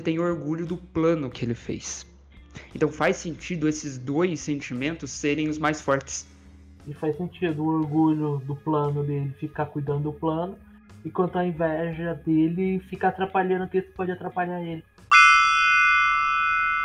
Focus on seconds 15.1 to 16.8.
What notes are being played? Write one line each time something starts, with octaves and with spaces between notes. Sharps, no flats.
D6 E6 F#6 C7 D#7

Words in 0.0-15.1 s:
tem orgulho do plano que ele fez. Então faz sentido esses dois sentimentos serem os mais fortes. E faz sentido o orgulho do plano dele ficar cuidando do plano enquanto a inveja dele fica atrapalhando o que pode atrapalhar ele.